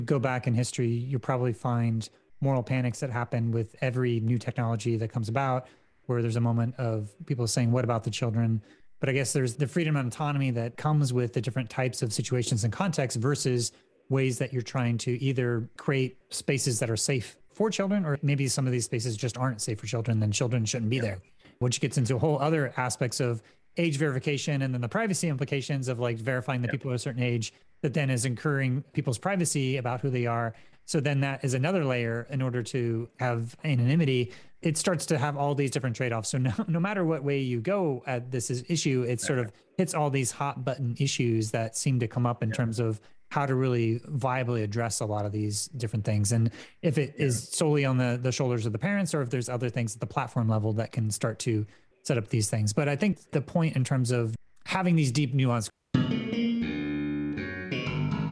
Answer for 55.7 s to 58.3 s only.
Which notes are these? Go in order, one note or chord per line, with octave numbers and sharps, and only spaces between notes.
B2
A3
A#3
D2
F#2
B2
G1
G#1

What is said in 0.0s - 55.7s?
go back in history, you'll probably find moral panics that happen with every new technology that comes about, where there's a moment of people saying, What about the children? But I guess there's the freedom and autonomy that comes with the different types of situations and contexts versus ways that you're trying to either create spaces that are safe for children, or maybe some of these spaces just aren't safe for children, then children shouldn't be there. Which gets into a whole other aspects of age verification and then the privacy implications of like verifying that people are a certain age that then is incurring people's privacy about who they are. So then that is another layer in order to have anonymity. It starts to have all these different trade-offs. So no, no matter what way you go at this issue, it sort of hits all these hot button issues that seem to come up in terms of how to really viably address a lot of these different things. And if it yeah. is solely on the, the shoulders of the parents, or if there's other things at the platform level that can start to set up these things. But I think the point in terms of having these deep nuanced